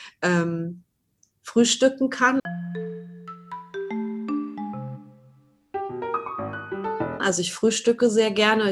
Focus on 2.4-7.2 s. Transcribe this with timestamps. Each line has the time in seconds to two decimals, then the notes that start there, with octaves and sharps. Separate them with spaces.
2.45 F3
2.75 A4
3.28 E6
3.52 B5
3.74 G4
3.91 A3
4.29 D4
4.58 G#3
4.73 C3
5.74 G4
5.89 B2
6.02 A#4
6.14 D#6
6.26 C#6
6.38 G#1
6.53 F#6
6.72 G3
6.84 A4
7.00 E1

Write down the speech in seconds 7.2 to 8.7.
Also ich frühstücke sehr gerne.